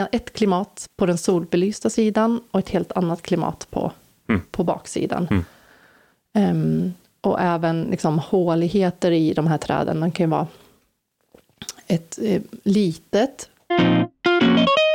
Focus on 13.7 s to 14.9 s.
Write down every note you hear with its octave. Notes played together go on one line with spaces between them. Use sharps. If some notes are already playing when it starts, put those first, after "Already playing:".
Already playing: F4
A#2 F3 C4 D#4
F4
F2 D#3 A#3 C#4 F#4
D#5
C#5
D#5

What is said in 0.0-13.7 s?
ett klimat på den solbelysta sidan och ett helt annat klimat på, Mm. på baksidan. Ehm, och även liksom, håligheter i de här träden. De kan ju vara ett eh, litet